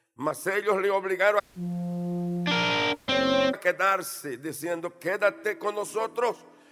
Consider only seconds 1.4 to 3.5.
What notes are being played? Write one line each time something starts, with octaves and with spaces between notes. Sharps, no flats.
F3
D4 A#4
F#1 C4 C#5